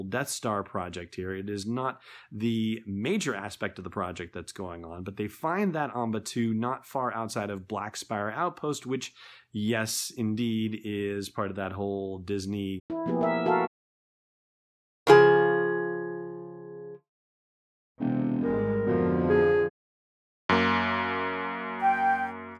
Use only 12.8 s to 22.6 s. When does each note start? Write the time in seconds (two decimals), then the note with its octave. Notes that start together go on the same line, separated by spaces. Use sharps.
12.90 E4
13.06 F3 A#3 B3 G4 G#4
13.21 A#4 E5
13.46 F#4 A4 A#4 F5
15.07 C#3 F3 G#4
18.00 E1 C3
18.44 G#1 G3 G#3 A#4
18.86 F2 B2 D3 F3
19.29 G#4
20.49 F#2 A#3
21.80 G5